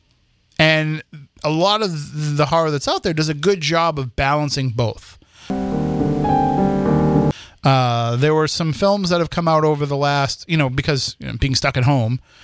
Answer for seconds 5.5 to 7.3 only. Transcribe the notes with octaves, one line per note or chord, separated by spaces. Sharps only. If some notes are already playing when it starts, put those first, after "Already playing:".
Already playing: G3 C4 F#5
D#2
D3
G#5
C4 G5
G3
D#2
D3